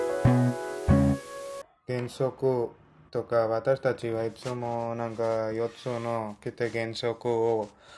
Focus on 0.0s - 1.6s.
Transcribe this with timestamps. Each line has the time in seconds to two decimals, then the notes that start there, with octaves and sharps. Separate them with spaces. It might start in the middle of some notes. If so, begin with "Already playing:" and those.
Already playing: E4 F#4 G#4 B4
0.10 C#5
0.25 B2 B3 C#5
0.88 E2 C#3 G#3 C#4 C#5